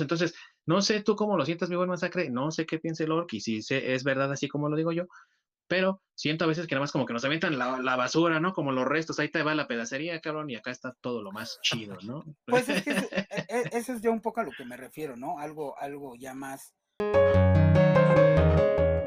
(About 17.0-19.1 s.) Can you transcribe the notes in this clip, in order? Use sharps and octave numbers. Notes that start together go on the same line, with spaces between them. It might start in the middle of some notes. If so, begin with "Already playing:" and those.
Already playing: G#3
F#2 C#5
F#2
D#3
F#3 C#5
D#3 C5
C5
D#3 C#5
E2 D#5
G#3 C#5
E2 C#5